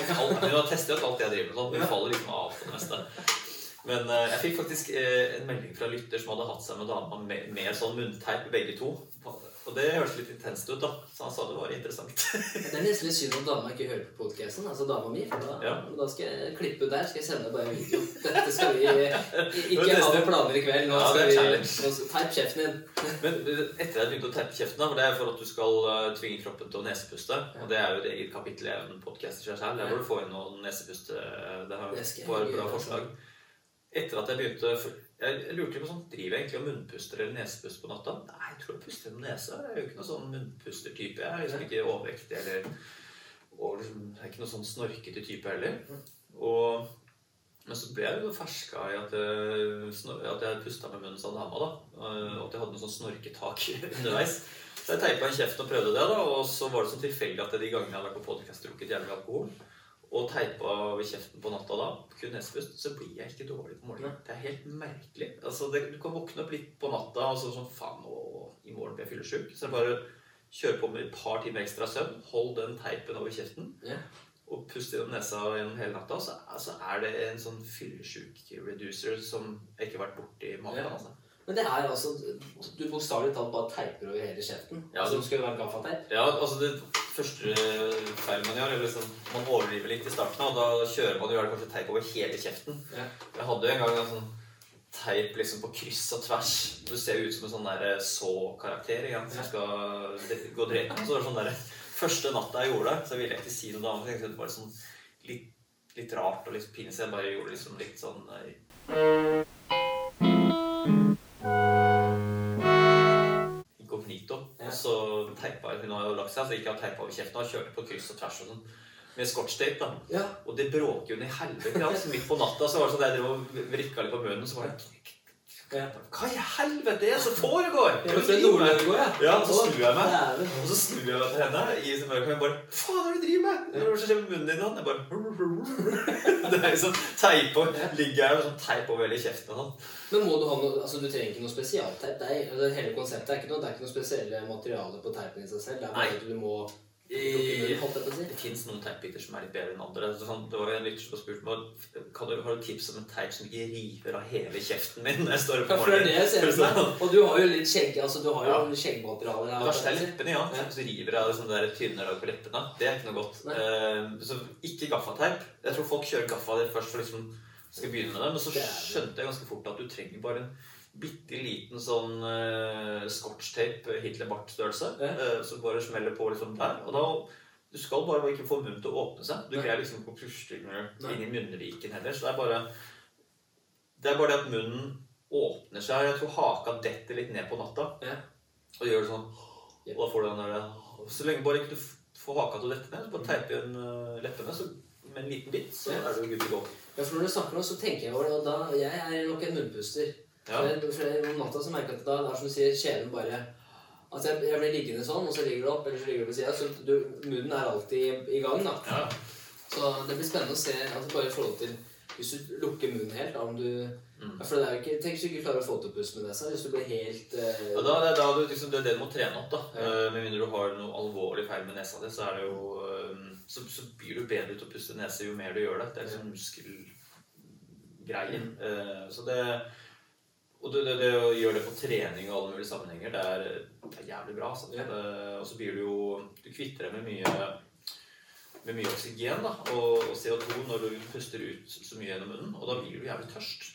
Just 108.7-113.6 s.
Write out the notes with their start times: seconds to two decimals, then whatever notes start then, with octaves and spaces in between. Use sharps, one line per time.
108.91 D#3
109.71 C5 G#5 B5
110.21 F3 G#3 A3 C4 E4 F4
110.50 E4
110.85 D3 E3 G#3
111.44 G#2 G#4 B4 F#5
112.61 D#3 G#3 F#4 E5